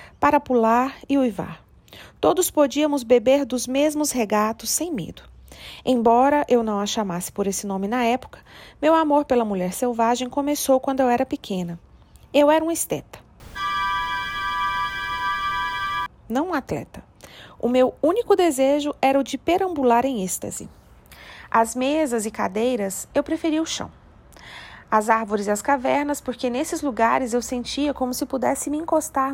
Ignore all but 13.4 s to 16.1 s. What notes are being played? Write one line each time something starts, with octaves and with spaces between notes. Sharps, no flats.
B5 D6 G6 G#6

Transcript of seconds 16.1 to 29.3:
não um atleta. O meu único desejo era o de perambular em êxtase. As mesas e cadeiras eu preferia o chão. As árvores e as cavernas, porque nesses lugares eu sentia como se pudesse me encostar